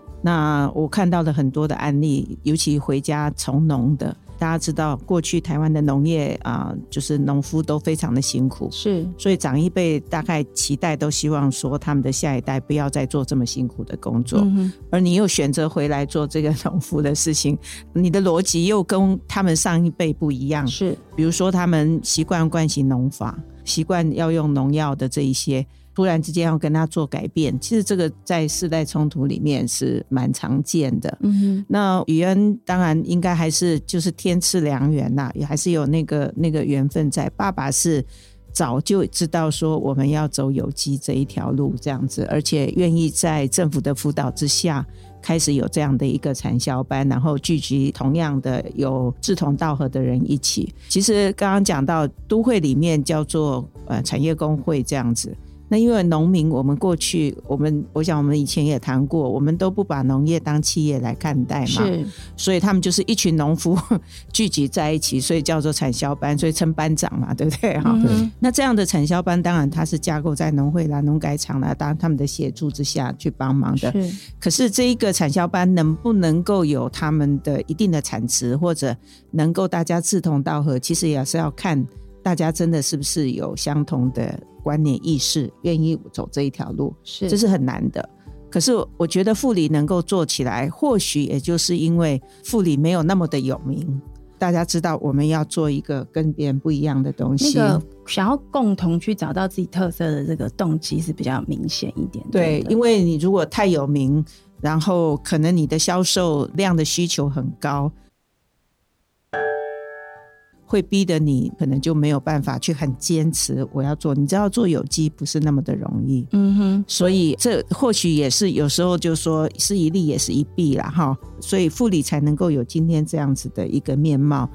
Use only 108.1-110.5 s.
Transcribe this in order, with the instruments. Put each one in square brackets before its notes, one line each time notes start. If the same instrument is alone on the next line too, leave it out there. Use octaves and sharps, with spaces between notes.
[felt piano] A4 D5 F#5 G5 G6 G#6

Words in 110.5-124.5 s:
会逼得你可能就没有办法去很坚持我要做，你知道做有机不是那么的容易，嗯哼，所以这或许也是有时候就说是一利也是一弊啦哈，所以富里才能够有今天这样子的一个面貌。